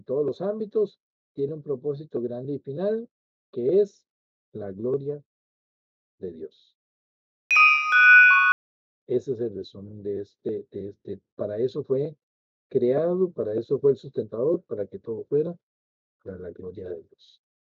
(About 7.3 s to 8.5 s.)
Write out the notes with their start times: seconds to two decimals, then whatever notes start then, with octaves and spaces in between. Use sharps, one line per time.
7.51 D#7
7.56 D#6 D7
7.92 F#6
8.31 C#6